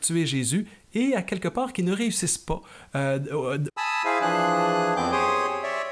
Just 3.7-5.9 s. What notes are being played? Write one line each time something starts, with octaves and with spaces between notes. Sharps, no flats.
G#5 A5 B5 D#6 E6
E4 G#4 C5 E5 F5
E3 F3 D4 G#4 F#6
F2 B3 C4 D6 G6
G4 G#4 C5 C#5 C6 D#6
C#5 D5 E5